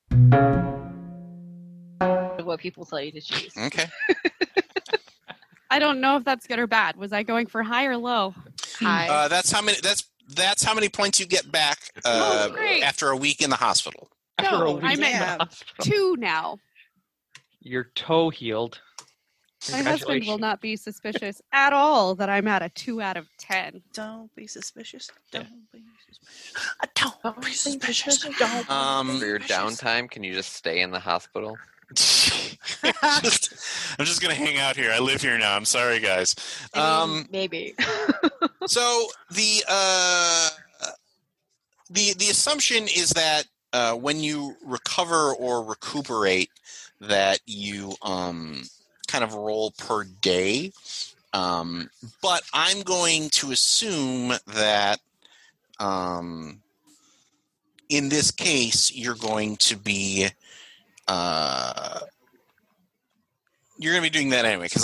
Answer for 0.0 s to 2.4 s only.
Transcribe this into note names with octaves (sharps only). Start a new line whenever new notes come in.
B2
C#3
F3
F#3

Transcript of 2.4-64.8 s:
of what people tell you to choose. Okay. I don't know if that's good or bad. Was I going for high or low? Hi. Uh, that's how many. That's that's how many points you get back uh, Oh, after a week in the hospital. No, I'm at. Two now. Your toe healed. My husband will not be suspicious at all that I'm at a two out of ten. don't be suspicious. Don't be suspicious. Uh, Don't be suspicious. Don't. be Um, For your suspicious. downtime, can you just stay in the hospital? just, I'm just gonna hang out here. I live here now. I'm sorry, guys. I mean, Um, maybe. so the uh, the the assumption is that uh, when you recover or recuperate, that you um, kind of roll per day. Um, but I'm going to assume that um, in this case, you're going to be uh, you're going to be doing that anyway because